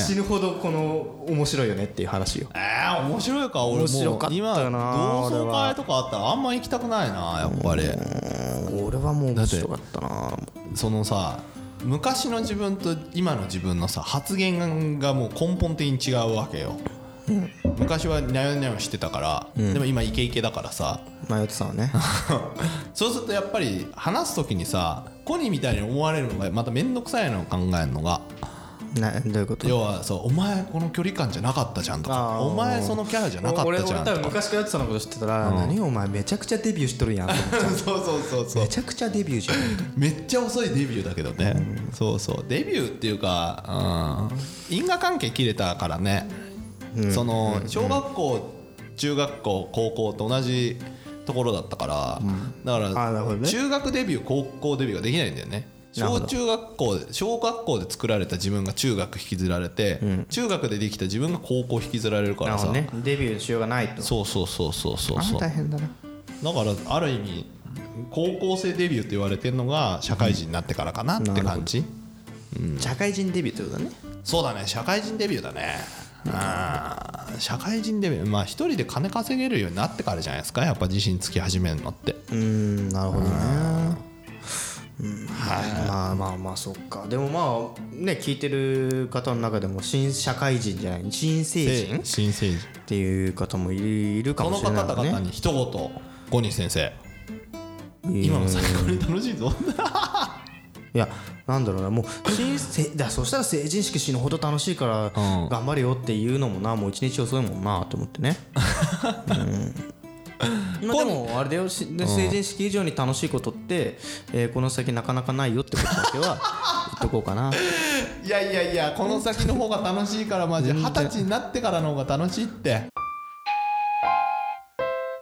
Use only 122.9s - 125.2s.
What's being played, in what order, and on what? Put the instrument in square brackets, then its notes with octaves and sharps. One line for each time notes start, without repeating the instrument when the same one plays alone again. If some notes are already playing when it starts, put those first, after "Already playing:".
[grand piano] D6
[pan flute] G#5
[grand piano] F5 G5 C6
C5 E5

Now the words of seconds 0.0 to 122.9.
死ぬほどこの面白いよねっていう話よ。えー、面白いか俺もう。今同窓会とかあったらあんま行きたくないなやっぱり。俺はもう面白かったな。そのさ昔の自分と今の自分のさ発言がもう根本的に違うわけよ、昔はニャヨニャヨしてたから、でも今イケイケだからさ迷ってたのね。そうするとやっぱり話す時にさコニーみたいに思われるのがまた面倒くさいのを考えるのがなどういうこと？要はそうお前この距離感じゃなかったじゃんとかお前そのキャラじゃなかったじゃん俺俺多分とか昔からやってたのこと知ってたら、何お前めちゃくちゃデビューしとるやんそうそうそうそう。めちゃくちゃデビューじゃん。めっちゃ遅いデビューだけどね、そうそう。デビューっていうか、うん、因果関係切れたからね、その小学校、中学校高校と同じところだったから、だから中学デビュー高校デビューができないんだよね。小中学校で小学校で作られた自分が中学引きずられて、中学でできた自分が高校引きずられるからさ、ね。デビューしようがないと。そうそうそうそうそう。あそう大変だな。だからある意味高校生デビューって言われてるのが社会人になってからかなって感じ、社会人デビューってことだね。そうだね。社会人デビューだね社会人デビューまあ一人で金稼げるようになってからじゃないですかやっぱ自信つき始めるのって。うーんなるほどね。うん。まあまあまあそっか。でもまあね聞いてる方の中でも新社会人じゃない新成人？っ新成人。ていう方もいるかそのもしれない方々に一言ゴニー先生。今の最高に楽しいぞ。いやなんだろうなもう新成だそしたら成人式死ぬほど楽しいからうん。頑張れよっていうのもなもう一日遅いもんなと思ってね。うん。まあ でもあれだよし成人式以上に楽しいことって、えーこの先なかなかないよってことだけは言っとこうかな。いやいやいやこの先の方が楽しいからマジ二十歳になってからの方が楽しいって。